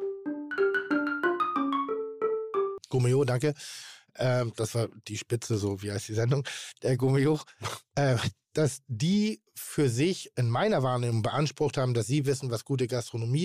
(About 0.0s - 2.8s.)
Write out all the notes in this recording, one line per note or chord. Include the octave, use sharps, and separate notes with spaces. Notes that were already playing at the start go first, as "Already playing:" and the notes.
Already playing: G4
D4
F#6
G4 F6
F#6
D4 F6
F6
F4 F#6
D#6
C#4 D6
C#6
A4
A4
G4 D6